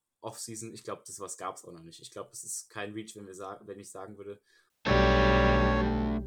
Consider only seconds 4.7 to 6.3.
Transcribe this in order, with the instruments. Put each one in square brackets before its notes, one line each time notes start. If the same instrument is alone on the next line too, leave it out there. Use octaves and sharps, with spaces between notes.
[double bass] B1 [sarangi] G3 [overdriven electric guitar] A3 D4 [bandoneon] C#5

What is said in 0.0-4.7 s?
Off-Season. Ich glaube, das was gab es auch noch nicht. Ich glaube, es ist kein Reach, wenn wir sagen, wenn ich sagen würde,